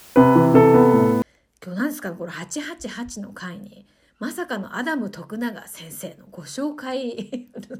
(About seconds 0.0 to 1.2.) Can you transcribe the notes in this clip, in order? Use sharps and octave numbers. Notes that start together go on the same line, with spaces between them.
C3 B4
E3
C3 A4
B3
A2